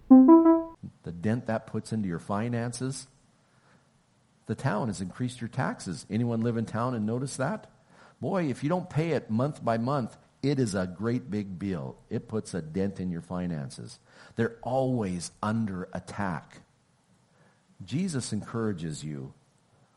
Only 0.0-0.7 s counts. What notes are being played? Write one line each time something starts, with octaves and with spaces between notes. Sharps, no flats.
C4
E4
E4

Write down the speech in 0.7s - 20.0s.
the dent that puts into your finances. The town has increased your taxes. Anyone live in town and notice that? Boy, if you don't pay it month by month, it is a great big bill. It puts a dent in your finances. They're always under attack. Jesus encourages you